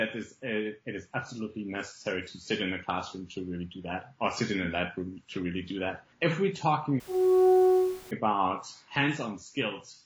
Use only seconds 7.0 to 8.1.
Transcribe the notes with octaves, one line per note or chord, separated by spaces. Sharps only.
F#4